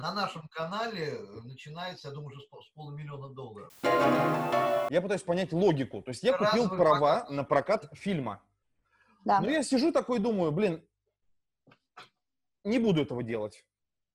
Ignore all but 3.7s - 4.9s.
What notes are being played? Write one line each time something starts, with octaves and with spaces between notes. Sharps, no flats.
F4 G#4 B4 D5 D#5 F5
G#3 A3 B3 C#4 D#4 F4
D#3 F4
A5
F#4 D5 E5 F5 B5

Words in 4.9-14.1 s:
Я пытаюсь понять логику. То есть я Это купил разовый права показ. на прокат фильма. Да. Но я сижу такой и думаю, блин, не буду этого делать.